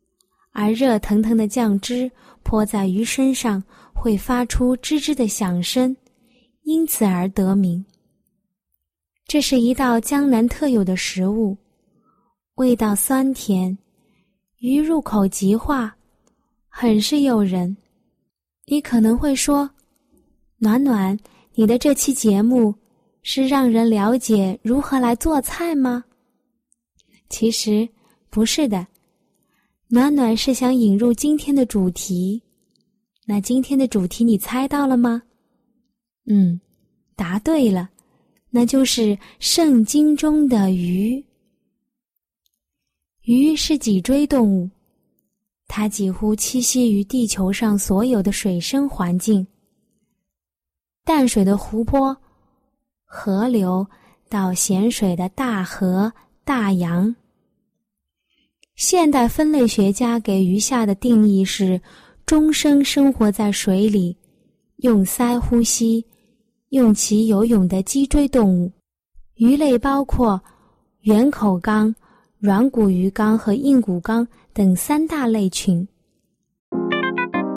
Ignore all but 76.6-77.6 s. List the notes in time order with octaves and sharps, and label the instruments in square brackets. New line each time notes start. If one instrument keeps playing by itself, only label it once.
[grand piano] F3 G#3 C4 F4
[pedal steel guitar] D5
C5
B4
[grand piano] G3 C4 D#4 G4 [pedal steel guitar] F4